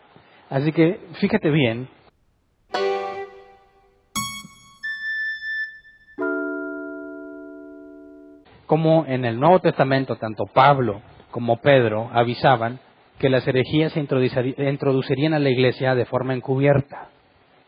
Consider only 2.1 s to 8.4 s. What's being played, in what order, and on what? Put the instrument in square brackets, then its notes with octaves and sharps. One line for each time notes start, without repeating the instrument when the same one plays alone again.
[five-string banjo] G3 F#4 B4 [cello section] G4
[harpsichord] C#6
[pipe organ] A6
[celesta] D4 F#4 A4 E5 B5 F6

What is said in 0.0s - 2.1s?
Así que fíjate bien